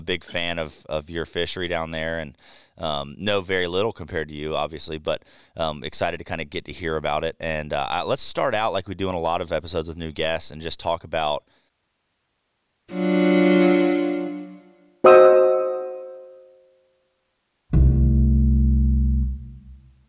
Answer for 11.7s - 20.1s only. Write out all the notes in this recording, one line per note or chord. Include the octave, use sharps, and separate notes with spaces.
F#3 D4 F4
F#4 C5 D#5 F#5 D#6 E6
C2 A3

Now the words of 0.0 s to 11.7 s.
big fan of of your fishery down there, and um, know very little compared to you, obviously, but um, excited to kind of get to hear about it. And uh, I, let's start out like we do in a lot of episodes with new guests, and just talk about.